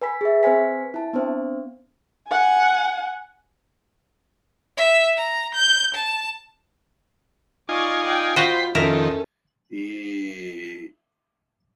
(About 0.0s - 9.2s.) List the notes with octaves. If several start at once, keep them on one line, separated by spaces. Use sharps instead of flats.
B4 G#5 B5 B6
G#4 E5
C4 B4 C5 G#5 B6
E4 A5
B3 C4 D4 C5
F#5 G#5
E5
A#5
G6
A5
D#4 F4 D5 G#5 C#6
D5 G5
F4 F#4 C5 D#5 F5 G5 B5
F2 D#3 C#4 E4 A4 A#4